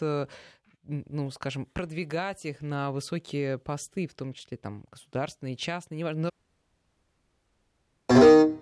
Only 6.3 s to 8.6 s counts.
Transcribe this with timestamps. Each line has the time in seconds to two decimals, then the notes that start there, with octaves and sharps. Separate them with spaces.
8.10 B2
8.15 C3
8.21 D#3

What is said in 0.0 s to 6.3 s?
Э, ну, скажем, продвигать их на высокие посты, в том числе там государственные, частные, неважно, на